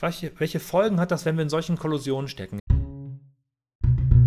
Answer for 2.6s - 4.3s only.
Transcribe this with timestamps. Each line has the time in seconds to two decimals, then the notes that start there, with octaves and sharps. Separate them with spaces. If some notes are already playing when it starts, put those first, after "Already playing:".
2.70 C#3
3.84 B2
3.98 C3
4.11 B2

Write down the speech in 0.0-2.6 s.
Welche, welche Folgen hat das, wenn wir in solchen Kollusionen stecken?